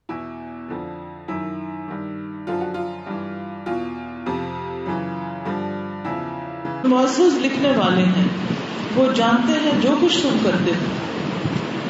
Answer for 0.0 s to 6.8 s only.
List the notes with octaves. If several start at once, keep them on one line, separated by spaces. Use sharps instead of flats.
E2 B2 E4
F2 D3 F3
F#2 D#3 E4
G2 D#3
F#2 D3 F3 F4
F#4
F4
G2 E3
E2 B2 F4
F2 C3 F3
F#2 C#3 E3
G2 D3 F3
E2 C#3 F3 E4
C#3 E3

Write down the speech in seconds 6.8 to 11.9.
معزز لکھنے والے ہیں، وہ جانتے ہیں جو کچھ تم کرتے ہو۔